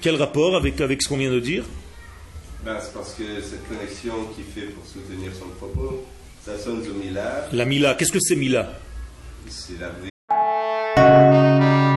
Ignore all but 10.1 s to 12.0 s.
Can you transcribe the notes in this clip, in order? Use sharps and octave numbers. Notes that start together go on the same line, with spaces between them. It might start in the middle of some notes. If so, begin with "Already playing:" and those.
A3 G#5
C#3 F#4 D#5
D#4
G3